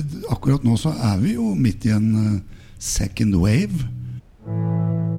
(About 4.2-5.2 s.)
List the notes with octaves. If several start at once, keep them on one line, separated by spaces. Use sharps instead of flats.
A2 E3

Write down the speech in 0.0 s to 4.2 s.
akkurat nå så er vi jo midt i en uh, second wave